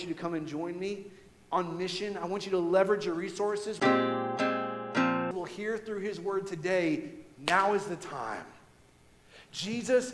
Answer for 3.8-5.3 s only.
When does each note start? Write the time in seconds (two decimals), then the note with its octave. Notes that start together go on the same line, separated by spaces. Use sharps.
3.81 A#2 G#3 C4 G4
4.39 A#2 G#3 C4
4.95 A#2 F3 C4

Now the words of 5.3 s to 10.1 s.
We'll hear through His word today. Now is the time. Jesus